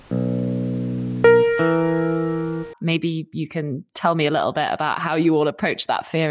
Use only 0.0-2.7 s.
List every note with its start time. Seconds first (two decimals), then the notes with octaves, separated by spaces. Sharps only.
0.11 B1
1.24 A#4
1.59 E3